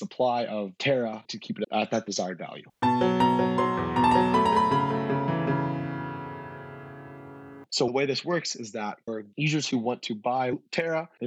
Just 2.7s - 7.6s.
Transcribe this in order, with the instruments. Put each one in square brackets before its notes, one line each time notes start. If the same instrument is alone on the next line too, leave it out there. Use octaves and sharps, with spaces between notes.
[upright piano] B2 A5
F#3
B2 A#5
F#3
F#3 C6
E2
B2 A#5
A5
A#5
F#3
A3 B5
A#5
A3 B5
C#3 B5
A3
C#3
E3
C#3